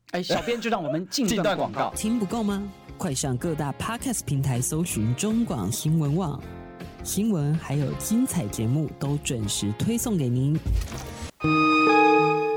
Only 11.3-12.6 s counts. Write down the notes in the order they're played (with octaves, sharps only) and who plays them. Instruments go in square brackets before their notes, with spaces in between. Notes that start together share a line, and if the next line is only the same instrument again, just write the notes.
[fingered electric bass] D#3 [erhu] D#6
[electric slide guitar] A4 G#5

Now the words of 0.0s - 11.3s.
哎，小编就让我们进段广告。听不够吗？快上各大 Podcast 平台搜寻中广新闻网，新闻还有精彩节目都准时推送给您，